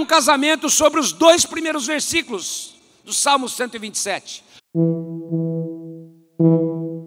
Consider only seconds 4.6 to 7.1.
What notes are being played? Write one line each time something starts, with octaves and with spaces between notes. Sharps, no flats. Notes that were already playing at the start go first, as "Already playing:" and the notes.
E3
E3
E3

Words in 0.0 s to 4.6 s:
casamento sobre os dois primeiros versículos do Salmo 127.